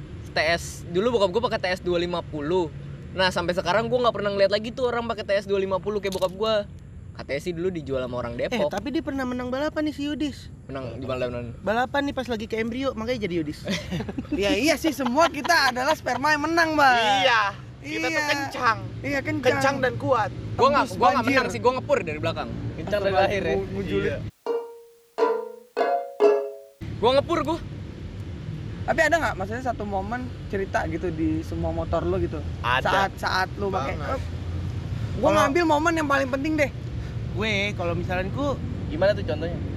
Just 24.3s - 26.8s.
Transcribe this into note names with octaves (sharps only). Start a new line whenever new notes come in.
A#4
A3 A#4 B4
B4 C#5 F5
G#4 C#5 E5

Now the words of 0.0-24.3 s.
TS dulu bokap gue pakai TS 250. Nah, sampai sekarang gue nggak pernah ngeliat lagi tuh orang pakai TS 250 kayak bokap gue. Katanya sih dulu dijual sama orang Eh, Depok. tapi dia pernah menang balapan nih si Yudis. Menang di mana Balapan nih pas lagi ke embrio, makanya jadi Yudis. Ya iya sih semua kita adalah sperma yang menang, Bang. Iya. Kita tuh Iya. kencang. Iya kencang. Kencang dan kuat. Gue nggak gue nggak menang sih, gue ngepur dari belakang. Kencang dari lahir ya. Iya.